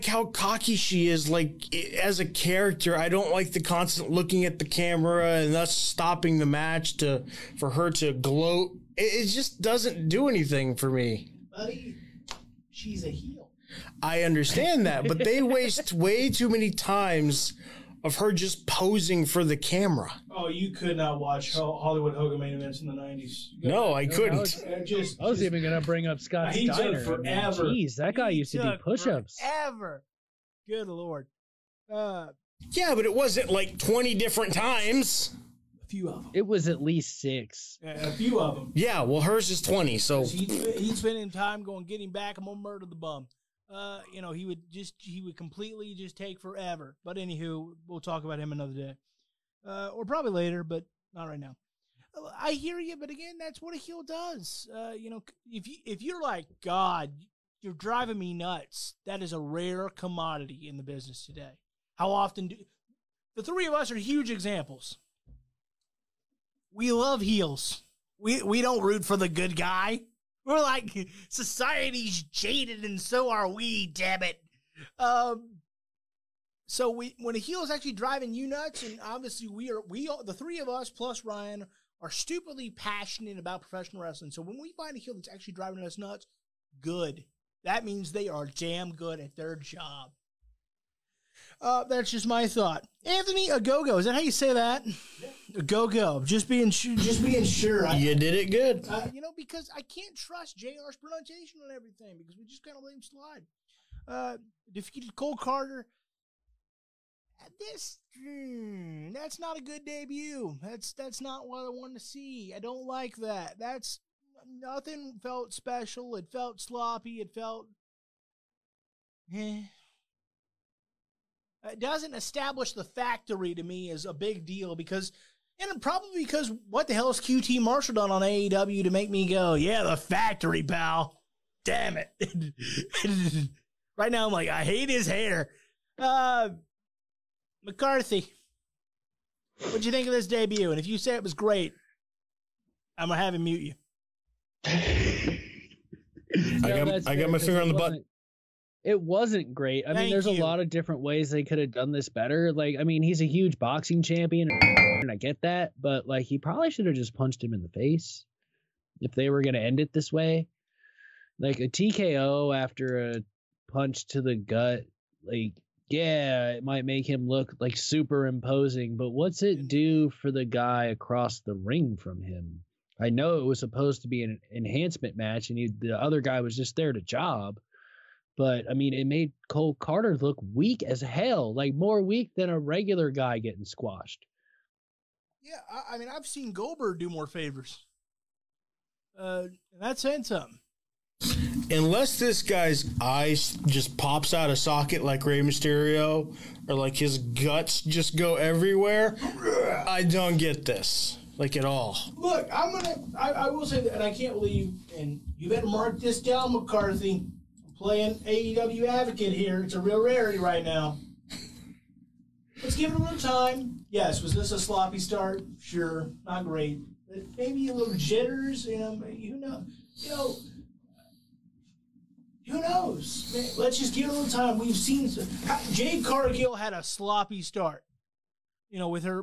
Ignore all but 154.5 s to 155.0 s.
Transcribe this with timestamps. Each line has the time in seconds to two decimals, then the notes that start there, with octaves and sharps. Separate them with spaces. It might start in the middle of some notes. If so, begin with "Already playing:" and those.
Already playing: C7 D7
154.62 C#7 D#7
154.77 C7 D7